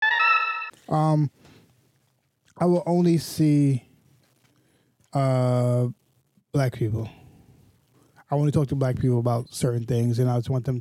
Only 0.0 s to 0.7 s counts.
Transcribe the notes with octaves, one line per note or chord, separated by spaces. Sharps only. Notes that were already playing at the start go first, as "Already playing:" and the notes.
A5
A#5
E6